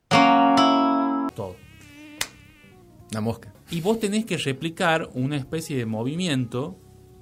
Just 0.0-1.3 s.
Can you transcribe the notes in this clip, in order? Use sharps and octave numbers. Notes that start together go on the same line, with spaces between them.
F#3 A#3 C#4
E4